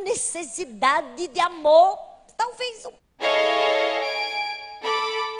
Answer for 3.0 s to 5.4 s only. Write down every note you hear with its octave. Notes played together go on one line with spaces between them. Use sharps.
E4 G#4 A4 C#5 D#5 F5
G#5 D7
A4 B5 D6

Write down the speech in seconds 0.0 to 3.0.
necessidade de amor, talvez um